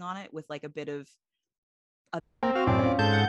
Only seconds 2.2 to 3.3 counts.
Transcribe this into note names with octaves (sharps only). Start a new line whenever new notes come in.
A#3 C4 G5
F#4 F5
F#2 A2 D5
C#4 F4
G#2 A4 A5 G6
F#5